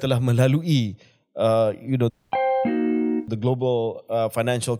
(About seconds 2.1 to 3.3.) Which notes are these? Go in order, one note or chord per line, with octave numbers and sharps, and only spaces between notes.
C5 G5
A#3 D#4 F#4